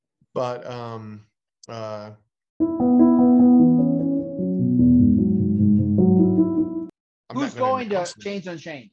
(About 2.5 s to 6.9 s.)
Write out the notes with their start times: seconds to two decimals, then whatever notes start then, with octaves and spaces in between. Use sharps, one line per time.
2.60 E4
2.80 B3
2.99 E4
3.19 B3
3.39 B3
3.59 E3
3.79 C#4
3.99 C#4
4.19 C#4
4.38 F#3
4.59 B2
4.79 E2
4.99 G#2
5.18 F#3
5.39 G#2
5.59 G#2
5.79 G#2
5.98 F#3
6.18 E4
6.38 E4
6.58 E4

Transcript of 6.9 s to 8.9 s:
I'm who's going to Chains Unchained?